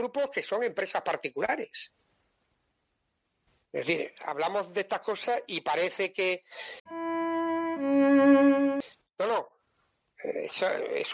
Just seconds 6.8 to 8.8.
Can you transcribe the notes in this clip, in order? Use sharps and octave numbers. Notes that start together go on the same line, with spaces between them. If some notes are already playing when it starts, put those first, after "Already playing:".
E4
C#4